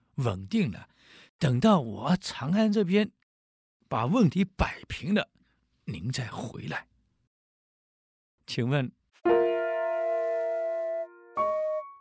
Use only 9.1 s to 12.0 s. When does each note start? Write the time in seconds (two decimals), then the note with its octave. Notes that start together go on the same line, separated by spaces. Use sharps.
9.25 F4 A#4 E5
11.37 D#5 C#6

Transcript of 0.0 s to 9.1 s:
稳定了。等到我长安这边把问题摆平了，您再回来。请问